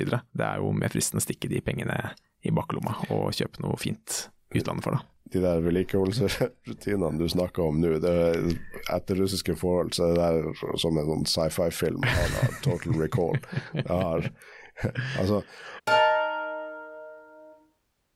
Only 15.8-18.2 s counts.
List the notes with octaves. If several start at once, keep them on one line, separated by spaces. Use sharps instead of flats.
D#4 A#4 A5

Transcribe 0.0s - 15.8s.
Det er jo mer fristende å stikke de pengene i baklomma og kjøpe noe fint utlandet for, da de der vedlikeholdsrutinene du snakker om nå, etter russiske forhold, så er det der som en sånn sci-fi-film Total Recall. Har, altså,